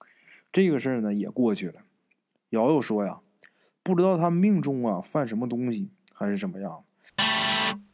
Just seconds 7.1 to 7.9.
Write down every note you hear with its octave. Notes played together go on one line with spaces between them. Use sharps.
G3 A3